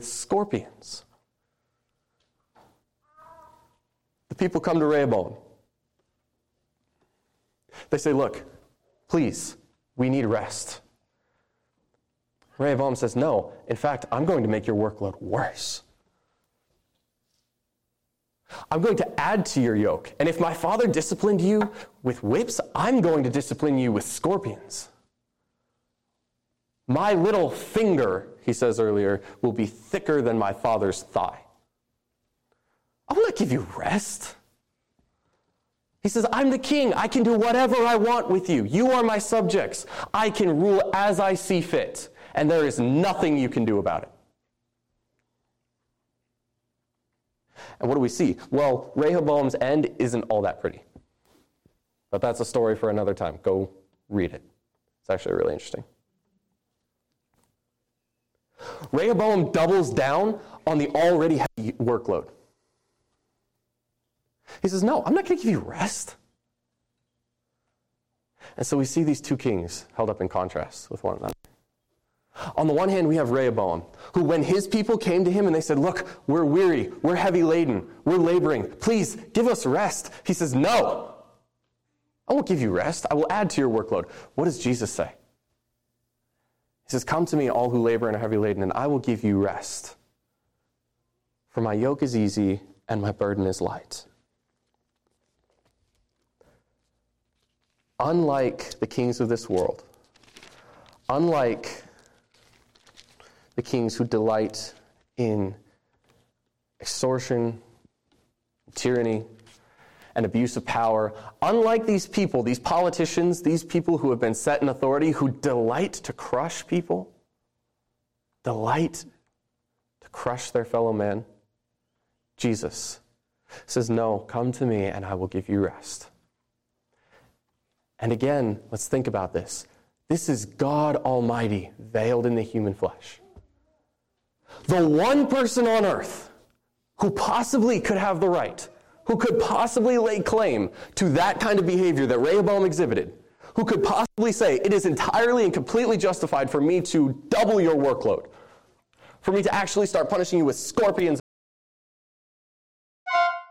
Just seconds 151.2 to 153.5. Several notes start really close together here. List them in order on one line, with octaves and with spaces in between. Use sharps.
F#5 C6 F5